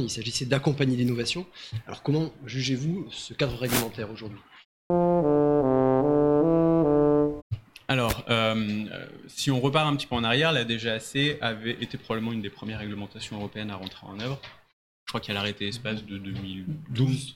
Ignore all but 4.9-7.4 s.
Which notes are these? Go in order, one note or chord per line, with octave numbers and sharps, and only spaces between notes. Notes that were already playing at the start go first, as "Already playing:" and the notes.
Already playing: F3
D3
C3
D3
E3
D3